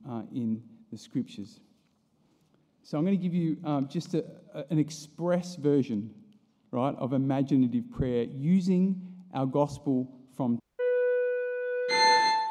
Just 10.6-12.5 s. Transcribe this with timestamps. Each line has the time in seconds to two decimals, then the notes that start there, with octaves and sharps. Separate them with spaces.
10.79 B4
11.90 A5 C7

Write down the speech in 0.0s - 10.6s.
uh, in the scriptures. So I'm going to give you um, just a, a, an express version, right, of imaginative prayer using our gospel from